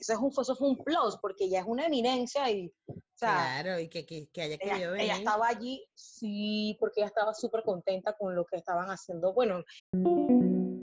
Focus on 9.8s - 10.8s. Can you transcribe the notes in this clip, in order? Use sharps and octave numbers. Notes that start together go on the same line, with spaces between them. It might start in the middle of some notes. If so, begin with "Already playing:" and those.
F#3
F4
D4
B3
F#3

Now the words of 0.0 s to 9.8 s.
eso, es un, eso fue un plus, porque ella es una eminencia y, o sea, Claro, y que, que, que haya ella, venir. ella estaba allí, sí, porque ella estaba súper contenta con lo que estaban haciendo, bueno,